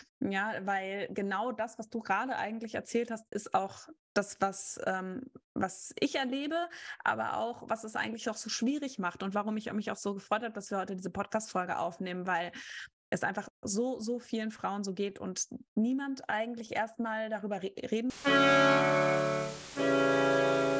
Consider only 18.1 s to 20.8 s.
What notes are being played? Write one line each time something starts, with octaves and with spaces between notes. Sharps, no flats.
D3 F#3 A3 C#4
C#3 E3 G3 C#4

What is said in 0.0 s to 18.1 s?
Ja, weil genau das, was du gerade eigentlich erzählt hast, ist auch das, was, ähm, was ich erlebe, aber auch, was es eigentlich auch so schwierig macht und warum ich mich auch so gefreut habe, dass wir heute diese Podcast-Folge aufnehmen, weil es einfach so, so vielen Frauen so geht und niemand eigentlich erstmal darüber re reden